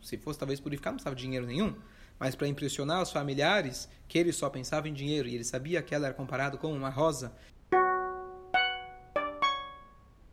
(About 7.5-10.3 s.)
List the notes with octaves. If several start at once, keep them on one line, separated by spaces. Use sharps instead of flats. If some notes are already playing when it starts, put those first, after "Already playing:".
F#4
F#5
D5
C#6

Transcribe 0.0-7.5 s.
Se fosse talvez purificar, não precisava de dinheiro nenhum. Mas para impressionar os familiares, que ele só pensava em dinheiro e ele sabia que ela era comparado com uma rosa